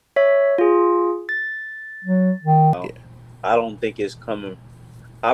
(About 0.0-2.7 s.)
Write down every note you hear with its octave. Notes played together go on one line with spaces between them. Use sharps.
C#5 E5 B6
F4 G#4
A6
F#3
D#3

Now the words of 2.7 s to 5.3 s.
don't, Yeah. I don't think it's coming. I